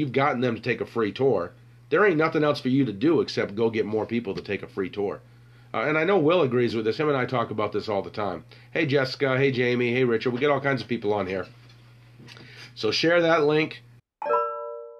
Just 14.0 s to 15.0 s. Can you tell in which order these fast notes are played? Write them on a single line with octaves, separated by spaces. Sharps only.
A5 D5 A#4 B5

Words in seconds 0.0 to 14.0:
You've gotten them to take a free tour there ain't nothing else for you to do except go get more people to take a free tour. Uh, and I know Will agrees with this. Him and I talk about this all the time. Hey, Jessica. Hey, Jamie. Hey, Richard. We get all kinds of people on here. So share that link.